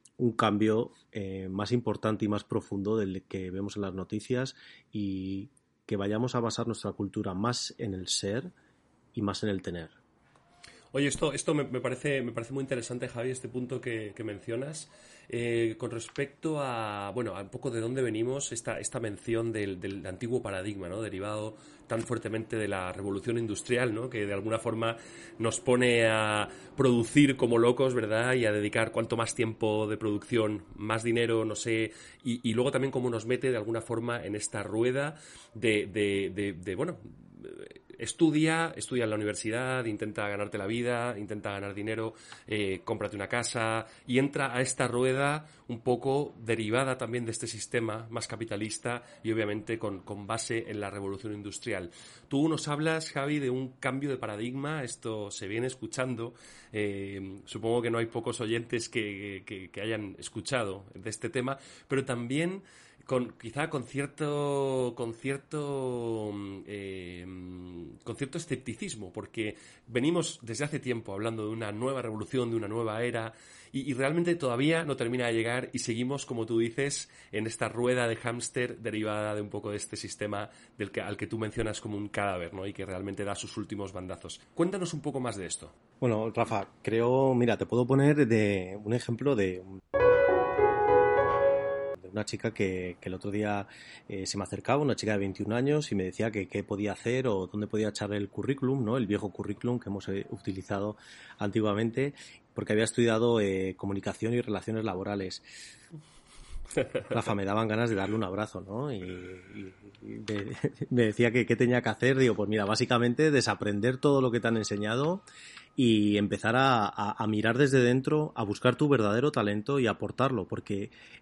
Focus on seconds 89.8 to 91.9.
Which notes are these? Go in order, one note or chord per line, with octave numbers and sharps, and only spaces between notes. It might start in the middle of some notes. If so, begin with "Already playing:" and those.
C#5
B4
F#4
G#4
B4
C#5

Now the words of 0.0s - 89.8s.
un cambio eh, más importante y más profundo del que vemos en las noticias y que vayamos a basar nuestra cultura más en el ser y más en el tener. Oye, esto, esto me, parece, me parece muy interesante, Javi, este punto que, mencionas. Eh, con respecto a, bueno, a un poco de dónde venimos, esta, esta mención del, del, antiguo paradigma, ¿no? Derivado tan fuertemente de la revolución industrial, ¿no? Que de alguna forma nos pone a producir como locos, ¿verdad? Y a dedicar cuanto más tiempo de producción, más dinero, no sé. Y, y luego también cómo nos mete de alguna forma en esta rueda de, de, de, de bueno, estudia, estudia en la universidad, intenta ganarte la vida, intenta ganar dinero, eh, cómprate una casa y entra a esta rueda un poco derivada también de este sistema más capitalista y obviamente con, con base en la revolución industrial. Tú nos hablas, Javi, de un cambio de paradigma, esto se viene escuchando, eh, supongo que no hay pocos oyentes que, que, que hayan escuchado de este tema, pero también con quizá con cierto con cierto eh, con cierto escepticismo porque venimos desde hace tiempo hablando de una nueva revolución de una nueva era y, realmente todavía no termina de llegar y seguimos como tú dices en esta rueda de hámster derivada de un poco de este sistema del que al que tú mencionas como un cadáver ¿no? y que realmente da sus últimos bandazos cuéntanos un poco más de esto bueno Rafa creo mira te puedo poner de un ejemplo de,